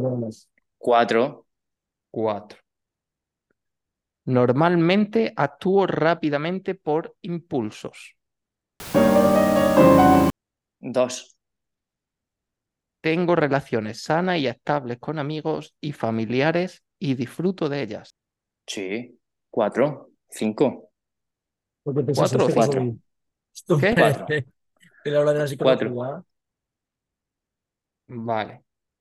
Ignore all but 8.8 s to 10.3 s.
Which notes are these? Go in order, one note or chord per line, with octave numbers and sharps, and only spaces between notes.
G2 D#3 G3 A#3 D#4 C#5
D5
D#5
C#5
F2 C#3 E3 G3 C4 C5
F#5